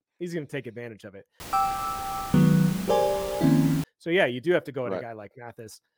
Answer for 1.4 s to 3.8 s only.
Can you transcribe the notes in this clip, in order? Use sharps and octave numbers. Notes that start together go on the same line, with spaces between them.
G5 D6 E6
D#3 F#3 G#3 B3
G4 G#4 A#4 C5 D5 G#5
D#3 F3 A#3 C4 C#4 E4